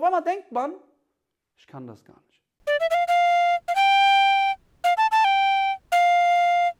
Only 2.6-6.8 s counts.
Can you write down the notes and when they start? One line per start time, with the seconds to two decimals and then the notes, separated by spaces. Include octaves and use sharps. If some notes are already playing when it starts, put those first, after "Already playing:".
2.67 D5
2.80 E5
2.90 E5
2.94 F5
3.08 F5
3.68 F5
3.75 G5
4.84 F5
4.97 A5
5.12 A5
5.24 G5
5.92 F5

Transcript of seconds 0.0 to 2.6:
einmal denkt man, ich kann das gar nicht.